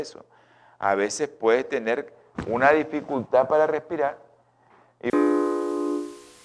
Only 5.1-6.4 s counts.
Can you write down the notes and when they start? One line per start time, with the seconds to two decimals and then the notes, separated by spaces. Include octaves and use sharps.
5.13 D4 F4 G#4 B4